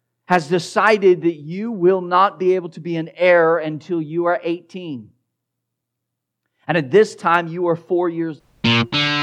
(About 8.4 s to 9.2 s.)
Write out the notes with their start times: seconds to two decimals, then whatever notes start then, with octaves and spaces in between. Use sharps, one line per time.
8.65 A#2
8.94 D3